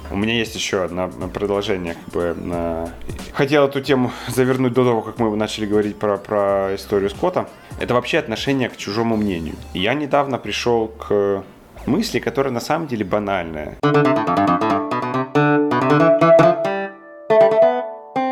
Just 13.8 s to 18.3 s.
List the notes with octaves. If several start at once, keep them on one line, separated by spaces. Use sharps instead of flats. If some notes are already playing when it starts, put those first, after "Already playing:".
D3
D3
C3
A2
F2
G2
F2
A2
G2
B2
B2
C3
D3
B2
C3
D3
E3
E3
E3
F3
G3
A3
G3
A3
B3
C4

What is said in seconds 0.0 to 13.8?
У меня есть еще одно продолжение. Как бы, на... Хотел эту тему завернуть до того, как мы начали говорить про, про историю Скотта. Это вообще отношение к чужому мнению. Я недавно пришел к мысли, которая на самом деле банальная.